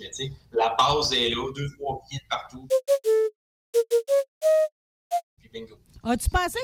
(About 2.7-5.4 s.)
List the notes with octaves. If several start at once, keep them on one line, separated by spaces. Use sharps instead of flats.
C5
C#5
A4
A#4
A#4
C#5
D#5
F5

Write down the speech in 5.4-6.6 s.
puis bingo. As-tu pensé